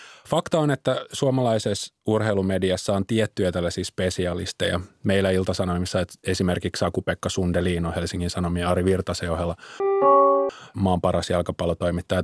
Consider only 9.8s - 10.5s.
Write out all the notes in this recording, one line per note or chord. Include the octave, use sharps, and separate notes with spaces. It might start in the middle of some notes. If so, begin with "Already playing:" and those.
Already playing: G4
C#4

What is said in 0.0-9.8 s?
Fakta on, että suomalaisessa urheilumediassa on tiettyjä tällaisia spesialisteja. Meillä Iltasanomissa esimerkiksi Saku-Pekka Sundelino Helsingin Sanomien Ari Virtasen ohella